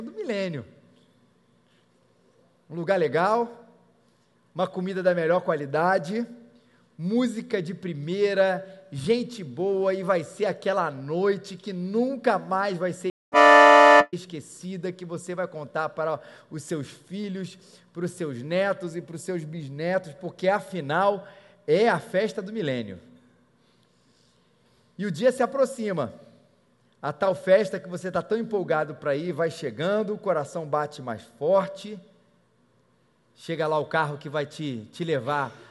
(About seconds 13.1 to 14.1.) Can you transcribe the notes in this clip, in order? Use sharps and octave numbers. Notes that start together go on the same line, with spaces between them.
D4 A4 D5 D#5 F5 B5